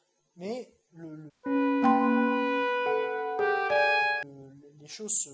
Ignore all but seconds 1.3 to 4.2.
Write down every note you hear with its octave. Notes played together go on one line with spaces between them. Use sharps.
C#4 B4
A#3 G5 C6
A4 F#5
G4 G#4
D5 G#5